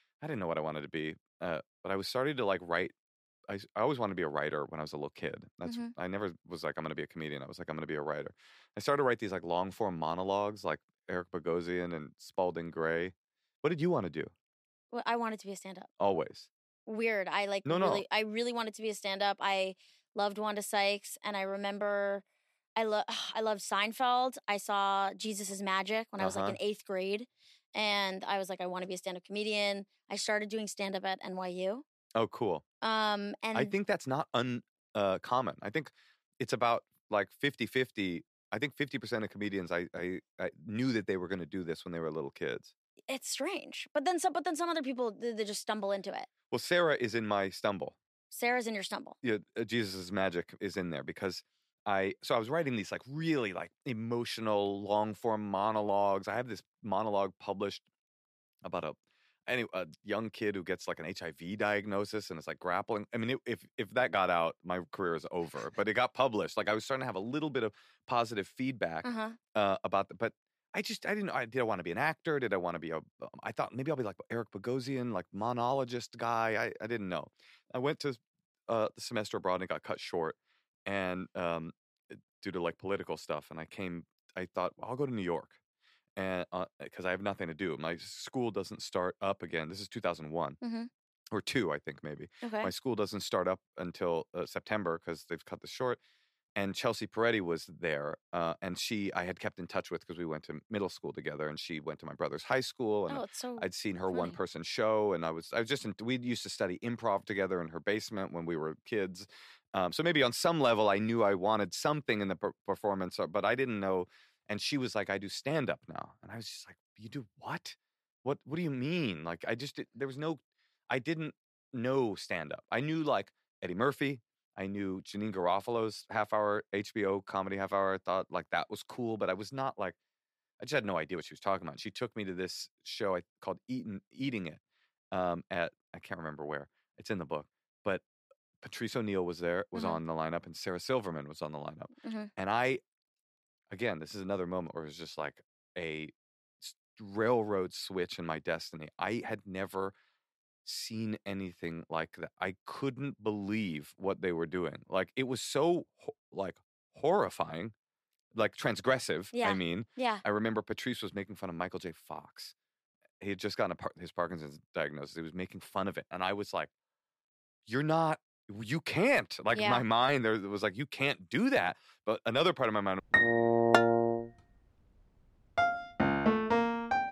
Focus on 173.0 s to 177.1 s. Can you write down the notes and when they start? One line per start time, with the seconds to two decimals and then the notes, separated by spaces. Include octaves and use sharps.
173.14 A#2 A#6
173.74 F4
175.58 F5
176.00 C#2
176.26 A3
176.50 A#3
176.91 G5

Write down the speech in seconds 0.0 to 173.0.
I didn't know what I wanted to be, uh, but I was starting to like write. I always wanted to be a writer when I was a little kid. That's Mhm. I never was like I'm going to be a comedian. I was like I'm going to be a writer. I started to write these like long form monologues, like Eric Bogosian and Spalding Gray. What did you want to do? Well, I wanted to be a stand up. Always. Weird. I like No, no. really I really wanted to be a stand up. I loved Wanda Sykes and I remember I love I loved Seinfeld. I saw Jesus is Magic when I was like Uh-huh. in 8th grade and I was like I want to be a stand up comedian. I started doing stand up at NYU. Oh, cool. Um and I think that's not uncommon. Uh, common. I think it's about like 50 50. I think 50% of comedians I, I, I knew that they were going to do this when they were little kids. it's strange. But then some but then some other people they, they just stumble into it. Well, Sarah is in my stumble. Sarah's in your stumble. Yeah, uh, Jesus' magic is in there because I so I was writing these like really like emotional long form monologues. I have this monologue published about a any a young kid who gets like an HIV diagnosis and is like grappling. I mean, it, if if that got out, my career is over. But it got published. Like I was starting to have a little bit of positive feedback Uh-huh. uh, about the, but I just I didn't I did I want to be an actor? Did I want to be a um, I thought maybe I'll be like Eric Bogosian, like monologist guy. I, I didn't know. I went to uh, the semester abroad and it got cut short, and um, due to like political stuff, and I came. I thought well, I'll go to New York, and because I have nothing to do. My school doesn't start up again. This is 2001 Mhm. or two, I think maybe. Okay. My school doesn't start up until uh, September because they've cut this short. And Chelsea Peretti was there, uh, and she I had kept in touch with because we went to middle school together, and she went to my brother's high school, and oh, so I'd seen her funny. one person show, and I was I was just in, we used to study improv together in her basement when we were kids. Um, so maybe on some level I knew I wanted something in the per- performance, uh, but I didn't know. And she was like, "I do stand up now," and I was just like, "You do what? What? What do you mean?" Like I just there was no, I didn't know stand up. I knew like Eddie Murphy. I knew Janeane Garofalo's half hour HBO comedy half hour. I thought like that was cool, but I was not like I just had no idea what she was talking about. She took me to this show I, called Eating Eating It um, at I can't remember where. It's in the book, Patrice O'Neal was there, was Mhm. on the lineup, and Sarah Silverman was on the lineup. Mhm. And I, again, this is another moment where it was just like a railroad switch in my destiny. I had never seen anything like that. I couldn't believe what they were doing. Like it was so like horrifying, like transgressive. Yeah. I mean, Yeah. I remember Patrice was making fun of Michael J. Fox. He had just gotten a par- his Parkinson's diagnosis. He was making fun of it, and I was like, "You're not. You can't." Like Yeah. my mind there was like, "You can't do that." But another part of my mind